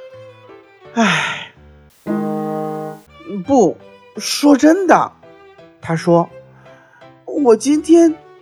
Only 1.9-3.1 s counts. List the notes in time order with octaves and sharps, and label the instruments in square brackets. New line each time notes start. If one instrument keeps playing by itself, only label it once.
[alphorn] D#3 [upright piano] G#3 D#4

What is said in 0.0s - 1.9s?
唉，